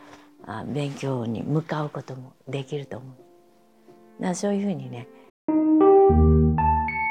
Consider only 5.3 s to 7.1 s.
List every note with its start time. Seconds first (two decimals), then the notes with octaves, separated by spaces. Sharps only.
5.48 D#4
5.81 G4
6.10 D#2
6.58 A5
6.88 C#7